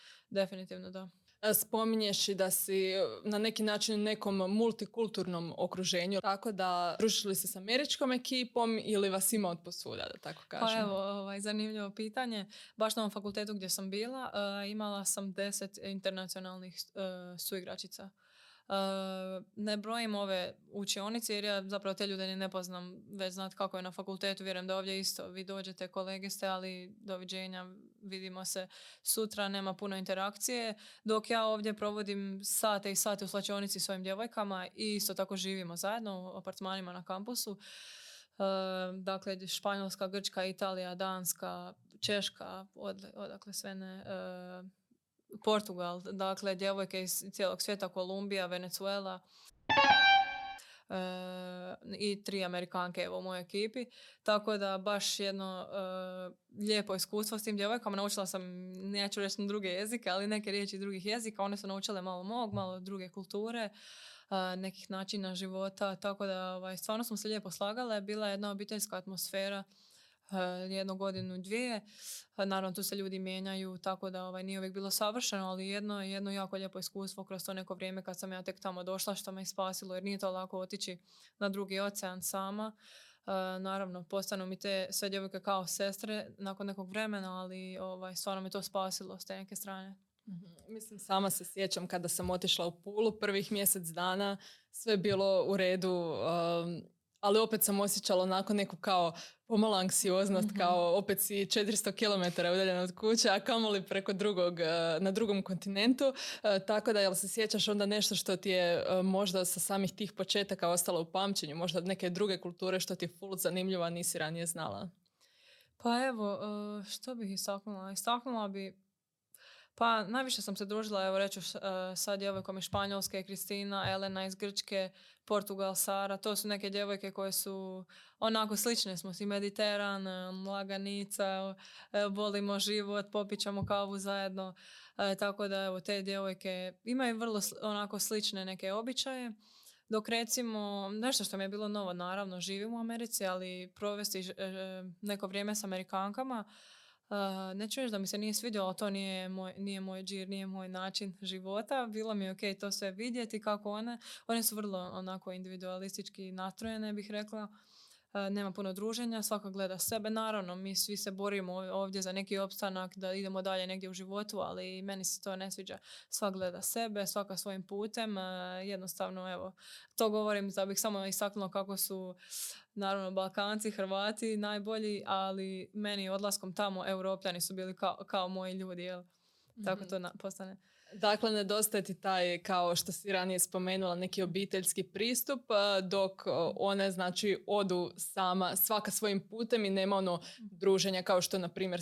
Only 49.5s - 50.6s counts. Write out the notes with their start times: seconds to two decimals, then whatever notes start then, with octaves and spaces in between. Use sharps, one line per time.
49.70 A5
49.77 C#5
49.84 G#5
49.91 G5